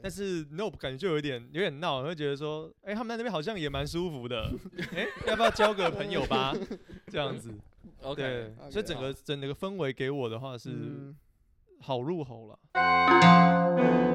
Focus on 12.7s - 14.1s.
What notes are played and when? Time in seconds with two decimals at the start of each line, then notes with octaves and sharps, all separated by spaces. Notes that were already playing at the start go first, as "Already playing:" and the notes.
12.76 F2 C5 F#5
13.08 C#4 F4
13.22 F3
13.78 D2 E3 B3